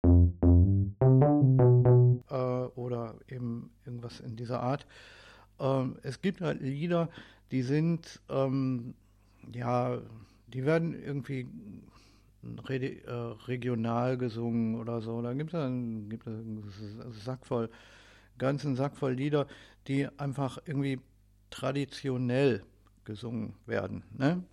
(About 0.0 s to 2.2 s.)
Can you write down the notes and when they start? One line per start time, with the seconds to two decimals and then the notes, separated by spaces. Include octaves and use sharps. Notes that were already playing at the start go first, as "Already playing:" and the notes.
0.04 F2
0.43 F2
0.63 G2
1.01 C3
1.21 D3
1.41 C3
1.59 B2
1.85 B2